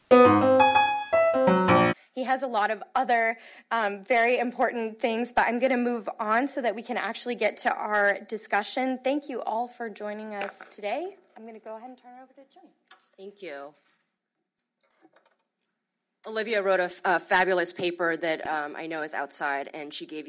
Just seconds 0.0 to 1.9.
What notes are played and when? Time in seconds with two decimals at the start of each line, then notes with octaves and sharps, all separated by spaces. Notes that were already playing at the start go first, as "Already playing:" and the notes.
0.11 B3
0.25 G#2
0.41 C4
0.60 G#5
0.75 G#5
1.13 E5
1.34 C4
1.47 F#3
1.68 A#1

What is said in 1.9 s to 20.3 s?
He has a lot of other um, very important things, but I'm going to move on so that we can actually get to our discussion. Thank you all for joining us today. I'm going to go ahead and turn it over to Johnny. Thank you. Olivia wrote a, a fabulous paper that um, I know is outside, and she gave